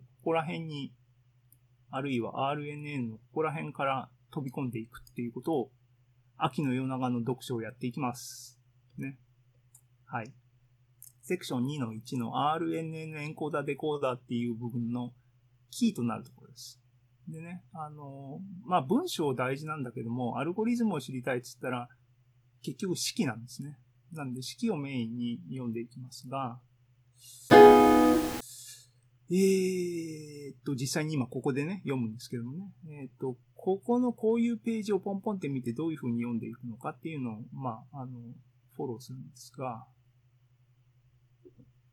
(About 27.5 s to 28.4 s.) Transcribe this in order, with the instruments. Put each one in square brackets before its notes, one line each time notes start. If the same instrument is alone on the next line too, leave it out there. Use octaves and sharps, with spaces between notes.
[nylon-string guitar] B3 D#4 F4 G#4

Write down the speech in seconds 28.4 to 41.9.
えー、っと、実際に今ここでね、読むんですけどもね。えー、っと、ここのこういうページをポンポンって見てどういう風に読んでいくのかっていうのを、まあ、あの、フォローするんですが、